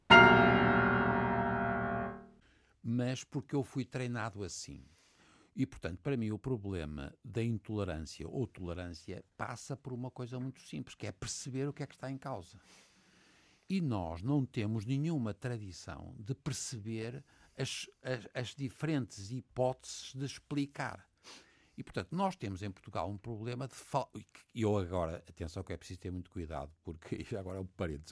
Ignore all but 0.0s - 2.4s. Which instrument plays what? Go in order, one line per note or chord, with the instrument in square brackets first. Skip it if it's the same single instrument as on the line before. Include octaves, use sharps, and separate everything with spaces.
[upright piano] D#1 B1 A#5 F6 C7 F7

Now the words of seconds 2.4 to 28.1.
mas porque eu fui treinado assim. E, portanto, para mim, o problema da intolerância ou tolerância passa por uma coisa muito simples, que é perceber o que é que está em causa. E nós não temos nenhuma tradição de perceber as, as, as diferentes hipóteses de explicar. E, portanto, nós temos em Portugal um problema de. E eu agora, atenção que é preciso ter muito cuidado, porque agora é um parênteses.